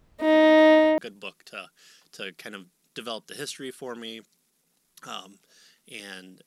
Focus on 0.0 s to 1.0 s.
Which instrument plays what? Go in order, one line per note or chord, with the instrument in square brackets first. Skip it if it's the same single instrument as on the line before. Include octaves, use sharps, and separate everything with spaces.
[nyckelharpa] D#4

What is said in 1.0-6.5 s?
good book to to kind of develop the history for me. Um, and